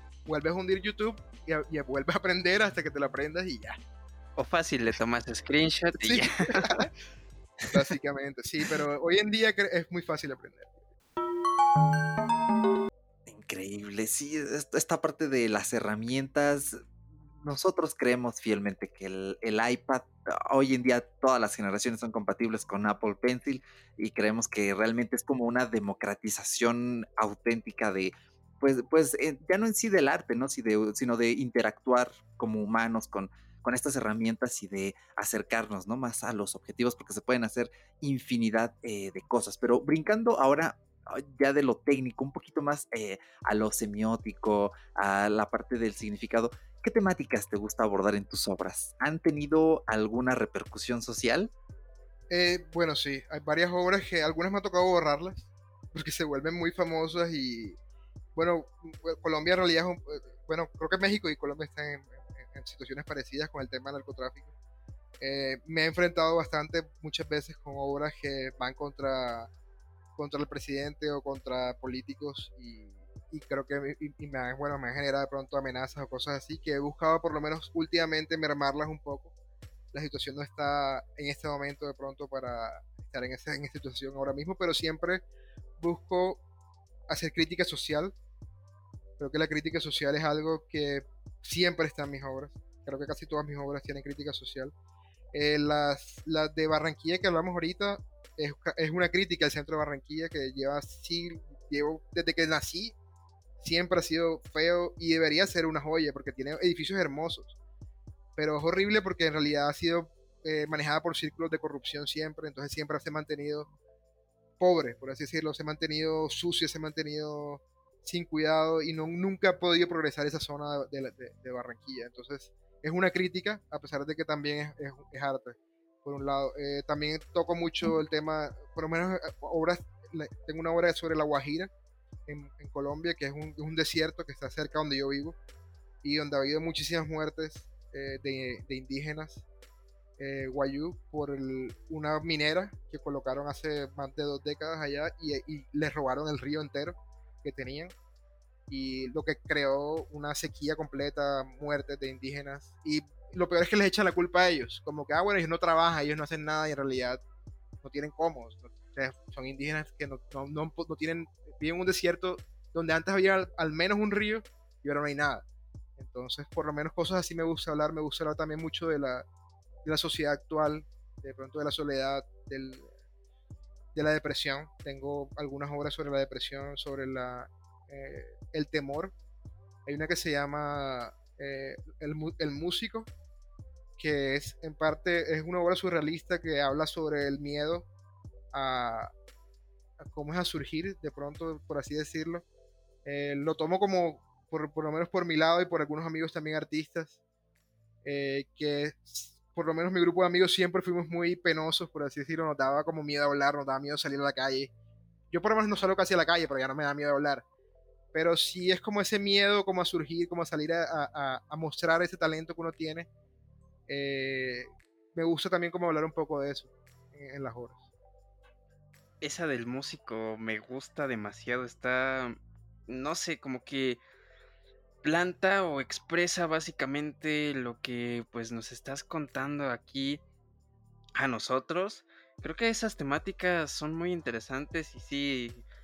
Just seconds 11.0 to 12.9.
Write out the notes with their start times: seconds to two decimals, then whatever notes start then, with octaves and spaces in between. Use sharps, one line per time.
11.17 F4
11.45 C#6
11.59 G#5
11.76 D#3
11.93 G6
12.18 A#3
12.29 A#5
12.49 A3
12.64 G4
12.76 G4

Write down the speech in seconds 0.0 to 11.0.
vuelves a hundir YouTube y, y vuelves a aprender hasta que te lo aprendas y ya. O fácil, le tomas screenshot y ya. Básicamente, sí, pero hoy en día es muy fácil aprender.